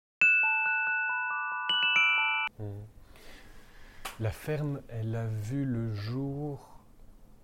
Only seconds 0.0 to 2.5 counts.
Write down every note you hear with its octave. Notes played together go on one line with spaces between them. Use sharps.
F#6 E7
A5
F#6
F#6
B5
D6
B5
F#6 F#7
E7
E6 D7
A5